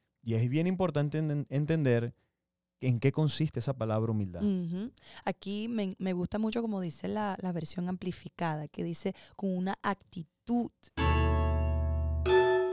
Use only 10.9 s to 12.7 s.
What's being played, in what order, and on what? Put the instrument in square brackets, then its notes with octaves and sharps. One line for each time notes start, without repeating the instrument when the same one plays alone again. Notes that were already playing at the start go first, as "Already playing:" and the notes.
[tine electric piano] D#2 B2 [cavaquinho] E4 A4 C#5
[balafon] F#4 [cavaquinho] E5 A5